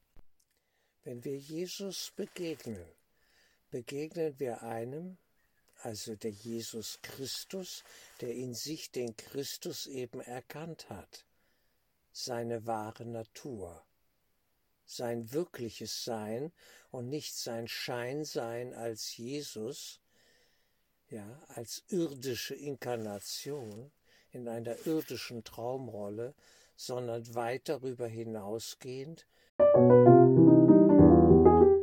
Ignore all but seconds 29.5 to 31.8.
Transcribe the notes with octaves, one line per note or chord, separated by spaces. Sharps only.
D5
B2 C#5
B4
C3 F4
E3
D#4
G3 D#4
D4
E2
F4
E2 G4
G#4
G4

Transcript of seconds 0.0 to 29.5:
Wenn wir Jesus begegnen, begegnen wir einem, also der Jesus Christus, der in sich den Christus eben erkannt hat seine wahre Natur, sein wirkliches Sein und nicht sein Scheinsein als Jesus, ja, als irdische Inkarnation in einer irdischen Traumrolle, sondern weit darüber hinausgehend